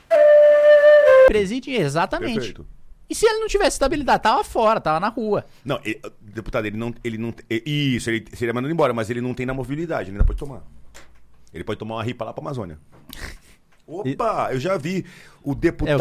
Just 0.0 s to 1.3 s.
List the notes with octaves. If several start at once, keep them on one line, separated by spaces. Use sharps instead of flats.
E5
D5
C5